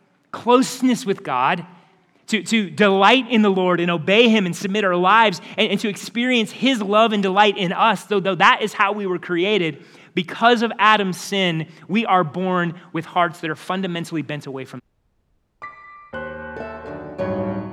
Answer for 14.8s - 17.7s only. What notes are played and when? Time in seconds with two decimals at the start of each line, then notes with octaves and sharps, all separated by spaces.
15.62 D6 B6
16.13 D#2 C5 F#6
16.56 A4 E5
16.86 F#2 D3 D#3
17.18 D1 G2 F#3 D#4 C#5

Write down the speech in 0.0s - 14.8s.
closeness with God, to, to delight in the Lord and obey Him and submit our lives and, and to experience His love and delight in us, though, though that is how we were created, because of Adam's sin, we are born with hearts that are fundamentally bent away from